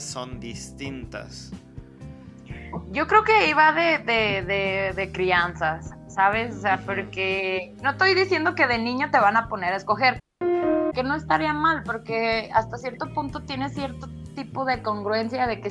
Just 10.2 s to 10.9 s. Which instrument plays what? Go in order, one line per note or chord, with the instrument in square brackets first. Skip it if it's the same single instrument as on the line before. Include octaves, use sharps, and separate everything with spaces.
[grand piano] F4
D#4